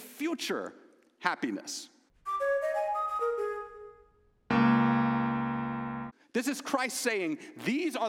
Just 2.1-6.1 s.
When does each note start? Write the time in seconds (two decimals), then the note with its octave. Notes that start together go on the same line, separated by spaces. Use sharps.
2.26 D6
2.40 C#5
2.62 D#5
2.75 G#5
2.94 D#6
3.08 D#6
3.21 A#4
3.37 G#4
4.50 C#2 A#3